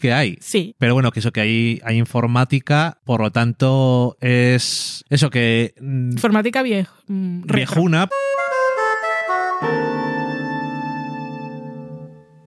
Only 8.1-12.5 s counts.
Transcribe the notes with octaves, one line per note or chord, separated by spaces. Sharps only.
C#5
F5
C5
A4
E5
F#4
D#2 D3 C4 A4 A#4 A5